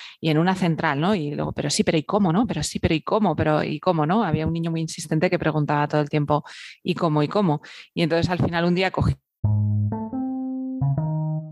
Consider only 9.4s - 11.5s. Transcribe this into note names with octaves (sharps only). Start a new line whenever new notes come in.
G#2
A3
C4
C#3
D#3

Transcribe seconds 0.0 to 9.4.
y en una central, ¿no? Y luego, pero sí, pero ¿y cómo, no? Pero sí, pero ¿y cómo? Pero ¿y cómo, no? Había un niño muy insistente que preguntaba todo el tiempo, ¿y cómo, y cómo? Y entonces al final un día cogí